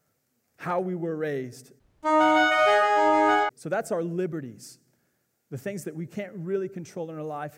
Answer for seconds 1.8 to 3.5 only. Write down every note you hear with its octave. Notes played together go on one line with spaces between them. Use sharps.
D#4
F#5
F#5
D#5
G#4
G#4
D#4
G#4
F#5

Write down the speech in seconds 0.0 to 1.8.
how we were raised.